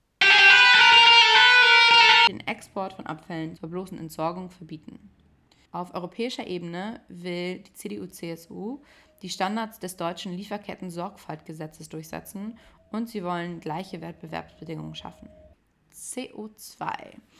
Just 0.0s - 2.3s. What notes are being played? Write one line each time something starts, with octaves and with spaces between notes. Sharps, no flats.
G4
G#4
G4
B4
A4
A#4
A#4
A#4
A4
B4
A#4
A#4
A4
A#4